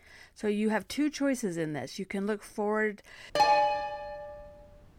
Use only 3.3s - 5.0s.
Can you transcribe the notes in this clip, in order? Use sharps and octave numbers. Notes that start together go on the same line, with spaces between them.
D5 G#5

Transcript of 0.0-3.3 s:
So you have two choices in this. You can look forward